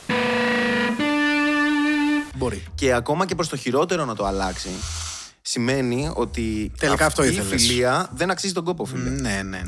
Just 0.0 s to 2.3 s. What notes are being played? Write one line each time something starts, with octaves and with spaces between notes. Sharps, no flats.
A#3 B4
D4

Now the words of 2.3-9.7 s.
μπορεί. Και ακόμα και προς το χειρότερο να το αλλάξει, σημαίνει ότι. Τελικά αυτό αυτή η ήθελες. φιλία δεν αξίζει τον κόπο, φίλε. Ναι, ναι, ναι.